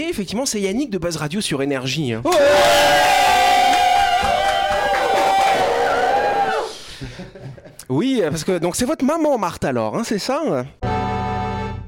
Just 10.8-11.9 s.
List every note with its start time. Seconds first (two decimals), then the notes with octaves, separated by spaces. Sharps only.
10.83 F#1 F2 A#2 G3 B3 C4 A4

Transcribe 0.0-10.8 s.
Effectivement, c'est Yannick de Buzz Radio sur Énergie. hein. Oui, parce que donc c'est votre maman, Marthe, alors, hein, c'est ça?